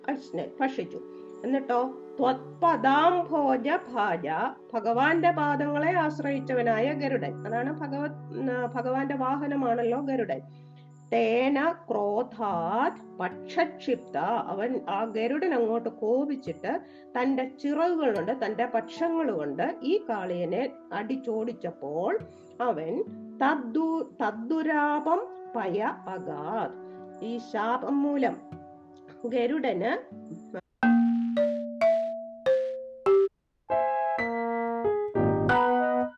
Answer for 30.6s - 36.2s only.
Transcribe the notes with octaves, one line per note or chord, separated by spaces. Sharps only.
A#3
D5
E5
C5
G4
C5 E5 G#5
A#3 B6
G#4
G#1 A#2 D#4 G4
B3 B4 A#5 B5 F#6
D#5